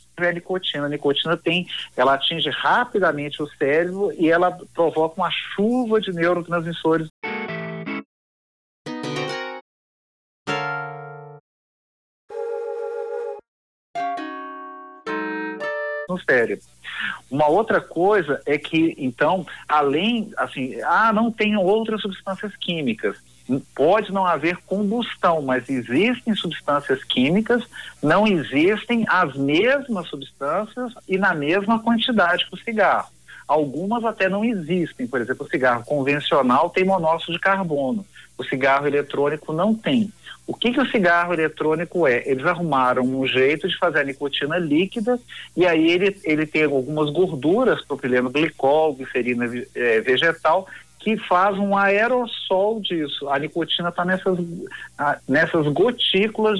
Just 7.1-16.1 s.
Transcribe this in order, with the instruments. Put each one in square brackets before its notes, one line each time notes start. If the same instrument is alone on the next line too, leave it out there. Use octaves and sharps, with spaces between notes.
[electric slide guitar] G#3 A#3 C#4 E4 F#4 A4
E3 A3 G4 E5
G#3 C#4 E4 A4
[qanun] B3 D#4
B2 D3 B3
C4 F#4 G5 A#5
A#4 F#5 G#5 A#5
[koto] D3 A4 A#4 C#5 F5
[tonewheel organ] G#4 C#5 G#5 [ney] A#4
[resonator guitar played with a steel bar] C#4 G4 F5
C#4 D#4 F#4
[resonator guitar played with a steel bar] F#3 G#3 A4 [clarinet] D#4
[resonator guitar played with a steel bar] A4 A#5 [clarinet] D5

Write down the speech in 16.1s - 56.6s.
no cérebro. Uma outra coisa é que, então, além, assim, ah, não tem outras substâncias químicas pode não haver combustão, mas existem substâncias químicas, não existem as mesmas substâncias e na mesma quantidade que o cigarro. Algumas até não existem, por exemplo, o cigarro convencional tem monóxido de carbono, o cigarro eletrônico não tem. O que, que o cigarro eletrônico é? Eles arrumaram um jeito de fazer a nicotina líquida e aí ele, ele tem algumas gorduras, propileno glicol, glicerina é, vegetal, que faz um aerossol disso. A nicotina está nessas, nessas gotículas